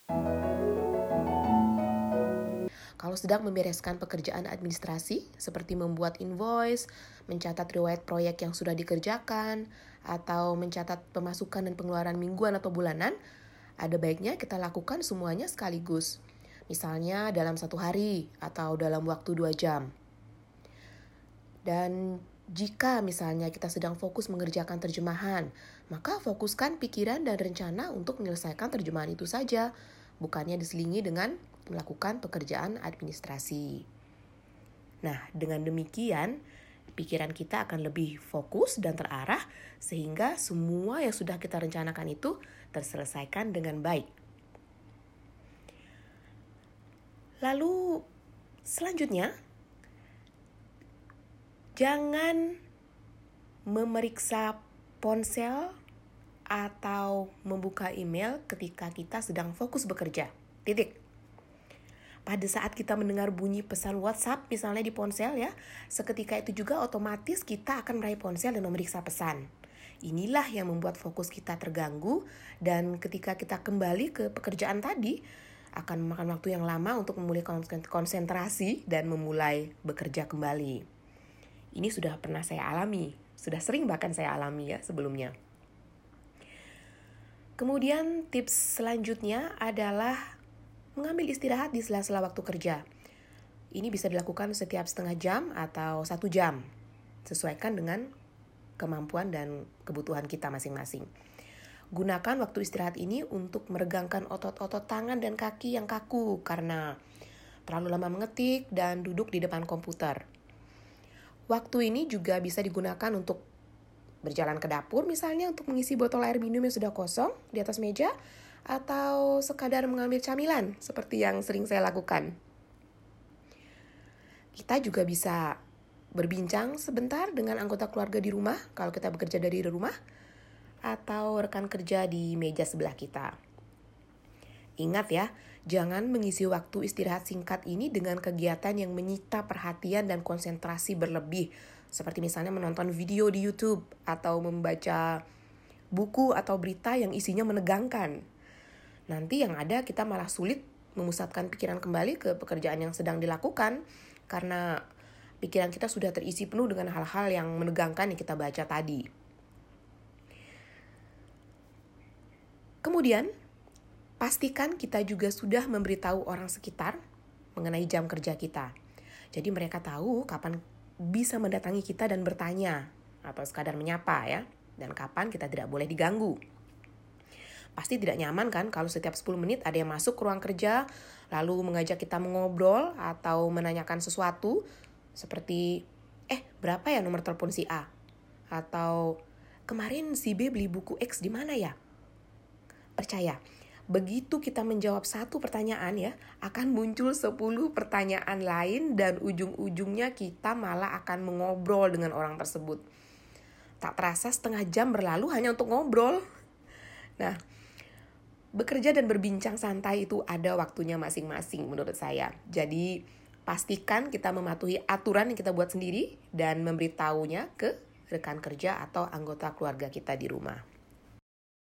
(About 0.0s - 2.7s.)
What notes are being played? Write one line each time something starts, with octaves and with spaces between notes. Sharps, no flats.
E2 E5 G#5
B4 D#5
F#3 C#5 E5
G#4
F#3 F#4 A4
C#5 E5
E2 E5 G#5
F#5 A5
A2 F#5 A5
A2 D#5 F#5
F#3 B4 D#5
F#3